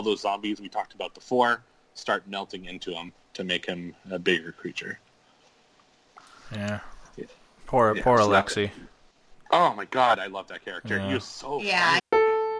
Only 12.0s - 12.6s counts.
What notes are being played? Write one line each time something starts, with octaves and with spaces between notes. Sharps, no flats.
A4